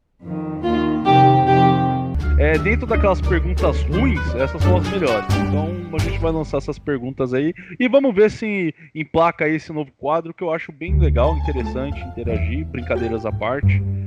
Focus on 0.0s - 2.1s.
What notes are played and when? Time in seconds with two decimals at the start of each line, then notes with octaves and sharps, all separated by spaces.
0.22 F2 D#3
0.63 D#2 D#3 F4
1.05 F2 C3 D#3 G4
1.47 F2 C3 D#3 G4